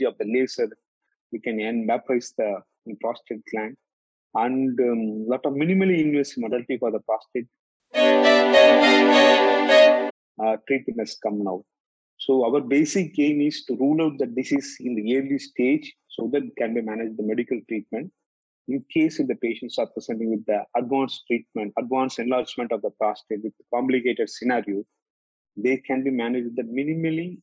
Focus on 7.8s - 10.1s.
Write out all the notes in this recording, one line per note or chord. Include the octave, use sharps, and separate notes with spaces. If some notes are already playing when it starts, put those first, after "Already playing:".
B3 D4 G4 C#5 D#5
D5 E5
C#5 D#5
D#5 F5
C#5 D#5
C#5 D#5